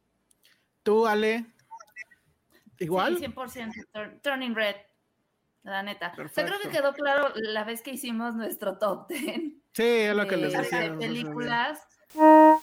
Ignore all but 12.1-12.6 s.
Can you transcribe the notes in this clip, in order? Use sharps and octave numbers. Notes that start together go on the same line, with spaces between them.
D#4